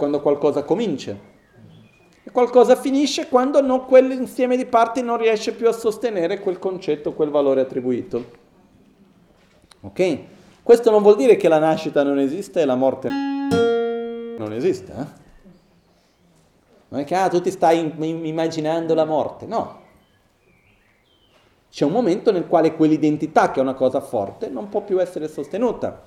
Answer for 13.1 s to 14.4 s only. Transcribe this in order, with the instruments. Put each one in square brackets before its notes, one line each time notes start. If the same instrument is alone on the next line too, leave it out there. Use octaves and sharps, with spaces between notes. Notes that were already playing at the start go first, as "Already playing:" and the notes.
Already playing: [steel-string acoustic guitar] C#4
A#3